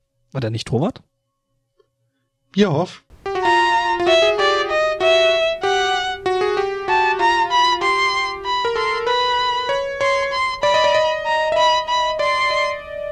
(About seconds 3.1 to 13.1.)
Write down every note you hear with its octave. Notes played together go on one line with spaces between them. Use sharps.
G4
F#4
F4 A#5
F4
F#4 E5
G#4
G4 D5
D#5
F#4 E5
G4 F#5
F#4
G#4
G4
F#4 A5
F4 A#5
B5
G4 C6
B5
A#4
A4 C6
B4 B5
C#5
C#5 C6
C6
D5 B5
D#5
D5
D#5
A#5
E5
D#5 B5
B5
D5 C6
D#5